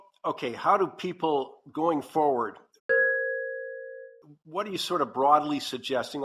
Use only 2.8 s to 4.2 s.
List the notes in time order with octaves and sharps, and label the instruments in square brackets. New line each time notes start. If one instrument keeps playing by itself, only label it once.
[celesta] A#4 C5 G#6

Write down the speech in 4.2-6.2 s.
What are you sort of broadly suggesting?